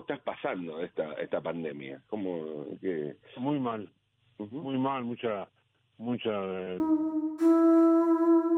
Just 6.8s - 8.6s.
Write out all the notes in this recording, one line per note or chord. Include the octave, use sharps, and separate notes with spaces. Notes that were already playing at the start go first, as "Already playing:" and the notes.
Already playing: D#4
E4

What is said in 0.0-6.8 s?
estás pasando esta esta pandemia? ¿Cómo, qué? Muy mal, muy mal, mucha mucha eh,